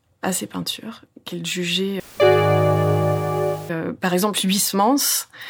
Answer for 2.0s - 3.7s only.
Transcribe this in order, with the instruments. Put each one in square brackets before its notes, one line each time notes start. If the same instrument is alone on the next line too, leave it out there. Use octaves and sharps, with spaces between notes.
[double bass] G#2 D#3 [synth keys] F#4 G#4 D5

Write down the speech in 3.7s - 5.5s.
Euh, par exemple, Huysmans